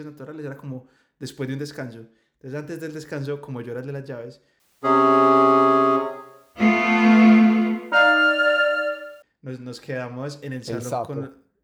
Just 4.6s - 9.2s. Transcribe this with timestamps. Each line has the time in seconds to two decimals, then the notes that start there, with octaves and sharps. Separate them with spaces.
4.84 C3 C#4 G#4
6.57 A3 B3 F4
7.92 D#4 D5 F5 F6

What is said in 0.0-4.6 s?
naturales era como después de un descanso. Entonces antes del descanso, como yo era el de las llaves,